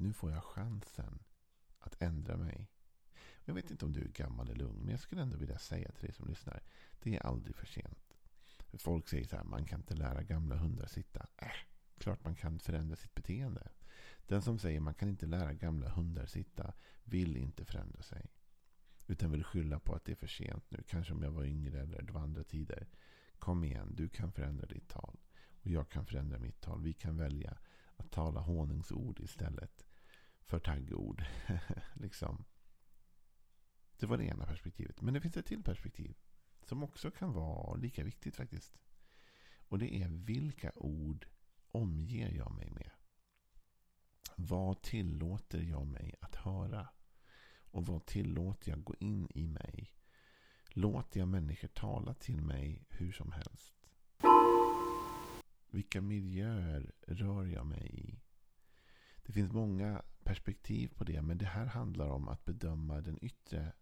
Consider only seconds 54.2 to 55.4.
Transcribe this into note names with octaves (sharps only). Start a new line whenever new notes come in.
D#4 F4 A#4 A5 B5 C6